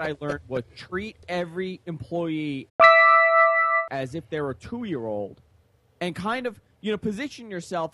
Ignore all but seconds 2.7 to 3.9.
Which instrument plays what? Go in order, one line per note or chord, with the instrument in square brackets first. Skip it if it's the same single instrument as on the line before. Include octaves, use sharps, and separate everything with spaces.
[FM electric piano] E5 D6 E6 B6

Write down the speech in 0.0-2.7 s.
I learned was treat every employee